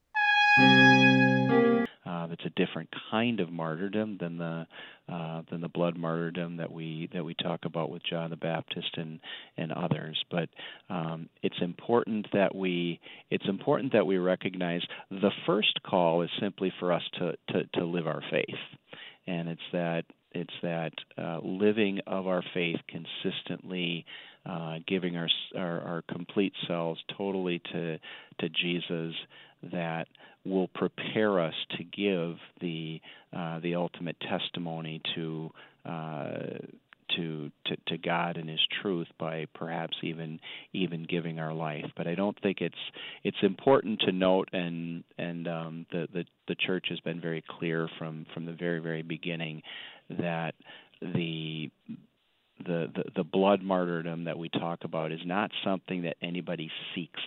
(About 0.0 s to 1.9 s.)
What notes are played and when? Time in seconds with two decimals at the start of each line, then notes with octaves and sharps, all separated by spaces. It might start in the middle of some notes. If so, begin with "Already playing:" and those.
0.17 G#5
0.57 C3 G3 C4
1.49 A#3 G4